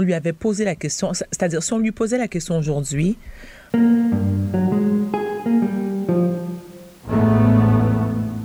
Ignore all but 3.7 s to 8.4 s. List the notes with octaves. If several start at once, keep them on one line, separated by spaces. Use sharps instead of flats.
A#3
G2
F#3
G#3
G#4
A#3
G3
F3
A1 E2 G#2 A3 B3